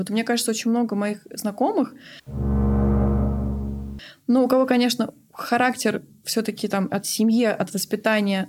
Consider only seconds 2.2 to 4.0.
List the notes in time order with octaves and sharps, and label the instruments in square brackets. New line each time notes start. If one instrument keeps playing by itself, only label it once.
[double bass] C#2 A#2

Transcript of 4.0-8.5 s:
ну, у кого, конечно, характер все-таки там от семьи, от воспитания